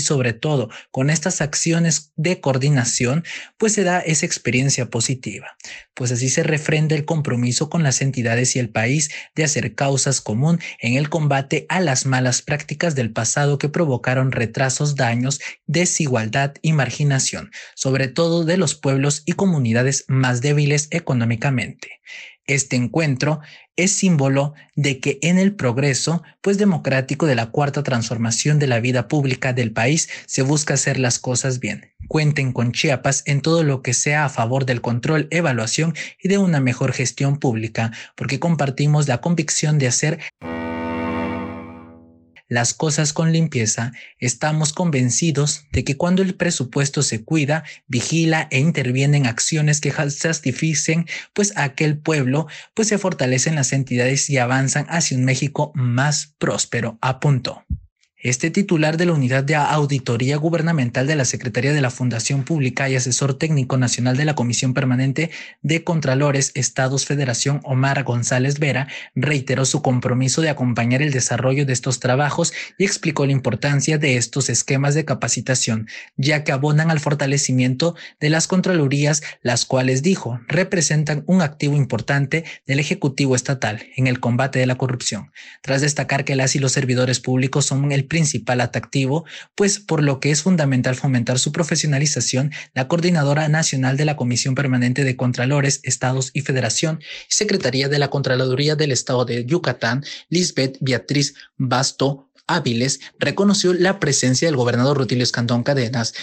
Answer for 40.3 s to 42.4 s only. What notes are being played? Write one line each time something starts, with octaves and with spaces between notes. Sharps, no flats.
E2 G2